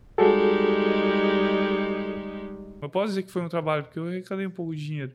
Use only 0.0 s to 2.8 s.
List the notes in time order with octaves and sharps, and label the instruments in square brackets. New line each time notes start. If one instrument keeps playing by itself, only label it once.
[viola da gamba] G3 G#3 D#4 [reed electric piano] F#4 G#4 A4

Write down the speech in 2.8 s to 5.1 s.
Eu posso dizer que foi um trabalho, porque eu arrecadei um pouco de dinheiro.